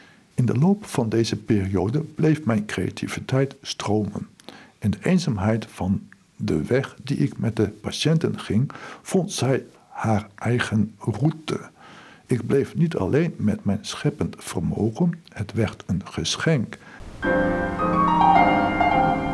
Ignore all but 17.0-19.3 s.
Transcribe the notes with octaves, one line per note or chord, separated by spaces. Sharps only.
G2 F3 C4 G6
F2 D#3 G#3 C4 D#6
C#6
A#5
G5
G2 D#3 G#3 C4 F5
F5
D#2 C#3 G#3 C4 G5